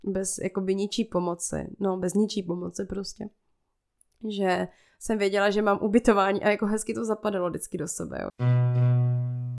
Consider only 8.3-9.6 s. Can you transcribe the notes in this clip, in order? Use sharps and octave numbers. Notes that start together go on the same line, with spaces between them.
B2
B2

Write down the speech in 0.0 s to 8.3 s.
Bez jakoby ničí pomoci. No, bez ničí pomoci prostě. Že jsem věděla, že mám ubytování a jako hezky to zapadalo vždycky do sebe, jo?